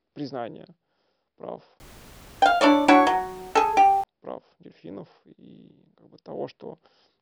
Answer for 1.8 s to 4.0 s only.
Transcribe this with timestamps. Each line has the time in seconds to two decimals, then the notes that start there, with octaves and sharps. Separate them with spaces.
2.42 F5 G5
2.61 D4 E4 C#5 D5
2.88 D4 E4 F#4 C#5
3.07 F#3
3.55 G#4 A4
3.77 G4